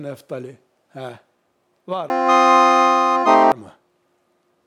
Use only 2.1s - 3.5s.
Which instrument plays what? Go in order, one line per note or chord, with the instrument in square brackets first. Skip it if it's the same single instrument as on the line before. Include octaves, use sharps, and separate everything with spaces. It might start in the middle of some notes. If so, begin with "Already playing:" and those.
Already playing: [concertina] C4 F4
C6 D#6
A3 C4 D#4 G4 C6 D#6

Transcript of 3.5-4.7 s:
mı?